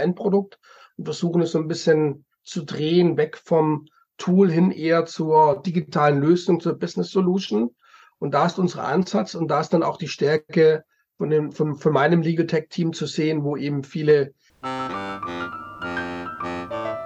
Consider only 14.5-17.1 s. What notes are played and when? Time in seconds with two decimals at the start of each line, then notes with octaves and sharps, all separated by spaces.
14.64 C3 E6
14.79 E6
14.89 F2
14.93 G2 D6
15.08 E6
15.23 F2 D6
15.40 F6
15.52 E6
15.82 F2 F6
15.97 G6
16.26 E6
16.40 F2 D6
16.70 A2 D5
16.85 E5